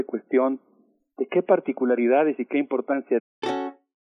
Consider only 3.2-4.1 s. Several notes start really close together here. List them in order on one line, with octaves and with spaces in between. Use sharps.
A4 F#4 C#4